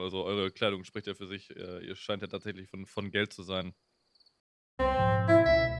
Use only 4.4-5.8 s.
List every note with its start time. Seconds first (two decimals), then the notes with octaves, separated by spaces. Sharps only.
4.79 C2 C4
4.97 G#2 B2 F3
5.28 E4
5.46 C#2 B2 E5